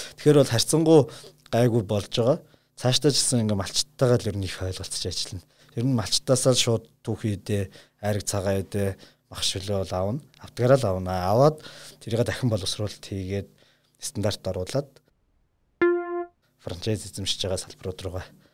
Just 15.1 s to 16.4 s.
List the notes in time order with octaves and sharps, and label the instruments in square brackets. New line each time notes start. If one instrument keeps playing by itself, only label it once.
[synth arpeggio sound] F4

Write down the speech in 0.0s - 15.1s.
тэгэхээр бол харьцангуй гайгүй болж байгаа. Цаашдаа ч гэсэн ингээд малчтайгаа л ер нь их ойлголцож ажиллана. Ер нь малчтаасаа шууд түүхий идэ айраг цагаа идэ мах шөлөө бол аавна автгаараа л аавна аваад тэрийг дахин боловсруулалт хийгээд стандарт оруулаад